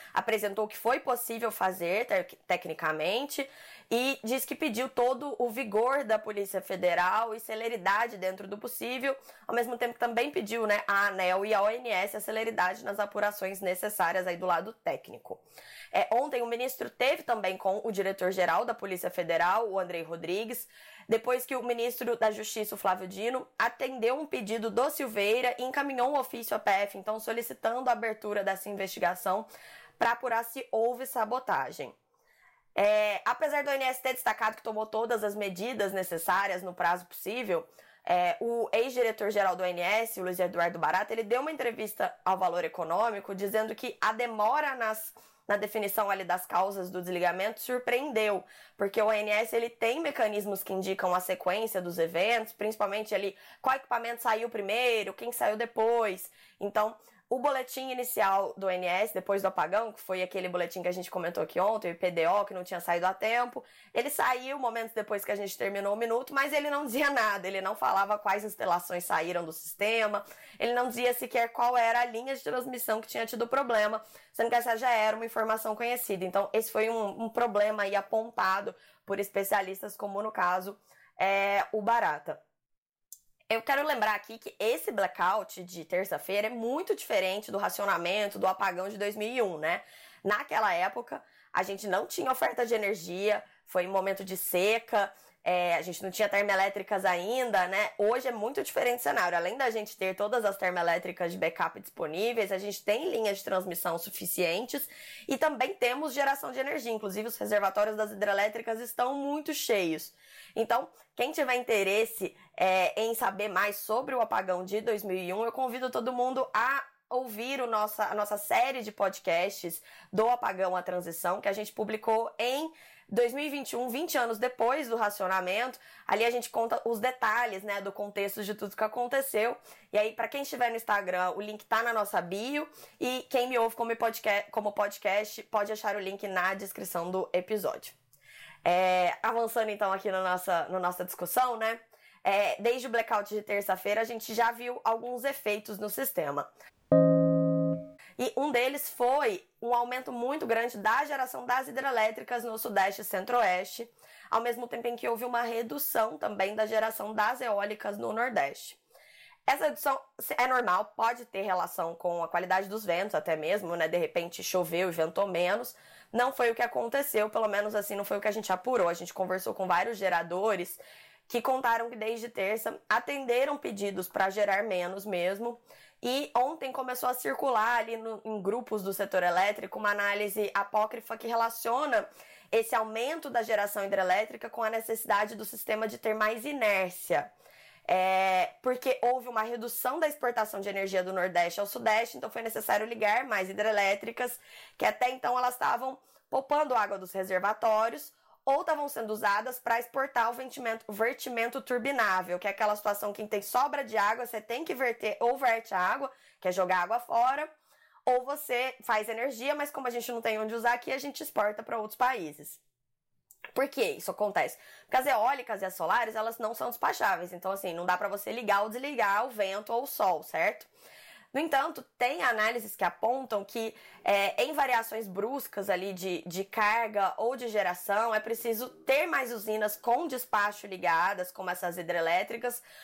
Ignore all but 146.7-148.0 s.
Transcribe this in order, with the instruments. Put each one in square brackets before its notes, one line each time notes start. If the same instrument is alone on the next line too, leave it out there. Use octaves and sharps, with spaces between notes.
[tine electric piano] E3 C#4 C5 D#5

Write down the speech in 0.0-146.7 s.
apresentou que foi possível fazer te tecnicamente e diz que pediu todo o vigor da Polícia Federal e celeridade dentro do possível, ao mesmo tempo que também pediu né, a ANEL e a ONS a celeridade nas apurações necessárias aí do lado técnico. É, ontem o ministro teve também com o diretor-geral da Polícia Federal, o Andrei Rodrigues, depois que o ministro da Justiça, o Flávio Dino, atendeu um pedido do Silveira e encaminhou um ofício à PF, então solicitando a abertura dessa investigação para apurar se houve sabotagem. É, apesar do INSS ter destacado que tomou todas as medidas necessárias no prazo possível, é, o ex-diretor-geral do INSS, o Luiz Eduardo Barata, ele deu uma entrevista ao Valor Econômico dizendo que a demora nas na definição ali das causas do desligamento surpreendeu, porque o ONS ele tem mecanismos que indicam a sequência dos eventos, principalmente ali qual equipamento saiu primeiro, quem saiu depois. Então, o boletim inicial do ONS, depois do apagão, que foi aquele boletim que a gente comentou aqui ontem, o IPDO, que não tinha saído a tempo, ele saiu momentos depois que a gente terminou o minuto, mas ele não dizia nada, ele não falava quais instalações saíram do sistema, ele não dizia sequer qual era a linha de transmissão que tinha tido problema, sendo que essa já era uma informação conhecida. Então, esse foi um, um problema aí apontado por especialistas, como no caso é o Barata. Eu quero lembrar aqui que esse blackout de terça-feira é muito diferente do racionamento do apagão de 2001, né? Naquela época, a gente não tinha oferta de energia, foi um momento de seca, é, a gente não tinha termoelétricas ainda, né? Hoje é muito diferente o cenário. Além da gente ter todas as termoelétricas de backup disponíveis, a gente tem linhas de transmissão suficientes e também temos geração de energia. Inclusive, os reservatórios das hidrelétricas estão muito cheios. Então, quem tiver interesse é, em saber mais sobre o apagão de 2001, eu convido todo mundo a ouvir o nossa, a nossa série de podcasts do Apagão à Transição, que a gente publicou em 2021, 20 anos depois do racionamento. Ali a gente conta os detalhes, né, do contexto de tudo que aconteceu. E aí, para quem estiver no Instagram, o link tá na nossa bio. E quem me ouve como podcast, como podcast pode achar o link na descrição do episódio. É, avançando então aqui na nossa, na nossa discussão, né? É, desde o blackout de terça-feira, a gente já viu alguns efeitos no sistema.